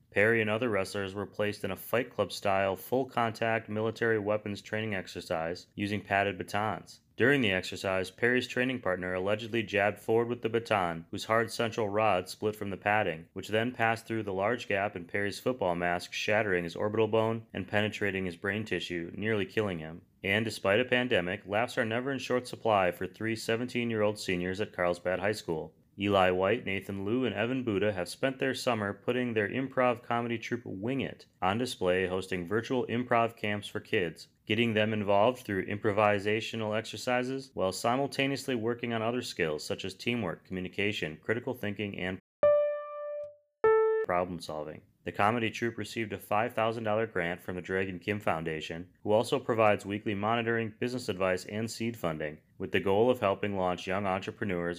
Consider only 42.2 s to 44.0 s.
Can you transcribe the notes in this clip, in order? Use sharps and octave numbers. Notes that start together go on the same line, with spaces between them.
D5
A4